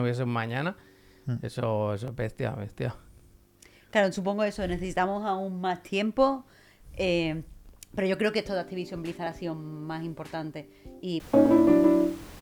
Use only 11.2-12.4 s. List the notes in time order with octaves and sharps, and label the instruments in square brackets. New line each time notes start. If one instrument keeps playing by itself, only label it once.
[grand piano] A#2 C#4 D#4
D#4
D4 E4
F#3 D4 E4
D4 E4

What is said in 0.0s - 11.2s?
hubiese un mañana. Eso, eso es bestia, bestia. Claro, supongo eso, necesitamos aún más tiempo. eh, pero yo creo que esto de Activision Blizzard ha sido más importante. Y